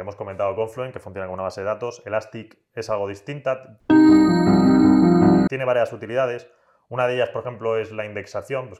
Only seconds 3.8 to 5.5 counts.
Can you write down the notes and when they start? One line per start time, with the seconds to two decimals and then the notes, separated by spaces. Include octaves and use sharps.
3.89 C3 D#4
4.08 C2
4.28 F3
4.46 C2
4.65 C3
4.84 C2
5.02 F3
5.21 C2